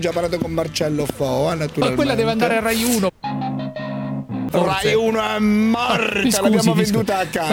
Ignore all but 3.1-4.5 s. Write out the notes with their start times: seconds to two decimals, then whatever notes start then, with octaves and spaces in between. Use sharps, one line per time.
3.24 C#3 G#3 C4 G#5
3.41 G5
3.59 D#5
3.76 C#3 G#3 C4 D#5
4.29 A#2 G3 C4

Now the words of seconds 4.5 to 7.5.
Forse. Rai 1 è morta. Ah, scusi, L'abbiamo venduta a Cairo.